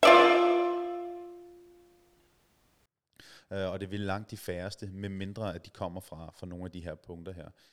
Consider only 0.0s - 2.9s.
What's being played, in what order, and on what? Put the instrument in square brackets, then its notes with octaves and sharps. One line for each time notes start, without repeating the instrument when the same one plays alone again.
[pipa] F4 D5 E5